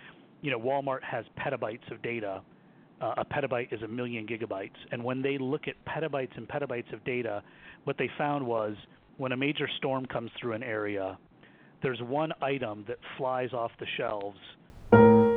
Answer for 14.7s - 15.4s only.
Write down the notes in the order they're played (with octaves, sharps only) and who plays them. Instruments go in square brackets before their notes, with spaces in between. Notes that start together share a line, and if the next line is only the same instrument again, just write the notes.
[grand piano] A2 A#4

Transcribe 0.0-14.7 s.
you know, Walmart has petabytes of data. Uh, a petabyte is a million gigabytes, and when they look at petabytes and petabytes of data, what they found was when a major storm comes through an area, there's one item that flies off the shelves